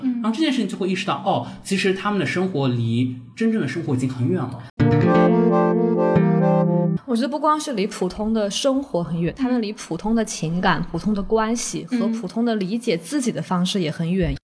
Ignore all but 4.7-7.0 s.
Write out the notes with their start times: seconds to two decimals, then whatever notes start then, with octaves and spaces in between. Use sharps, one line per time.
4.80 A#2 D3 A#3
4.91 A#2 D3
5.02 F3 A3 D4 G4 C5
5.15 F3 A3
5.26 A#3
5.48 D4 G4 C5
5.71 A#3
5.94 D4 G4 C5
6.16 E3 G3 A#3
6.39 D4 G4 C5
6.62 F3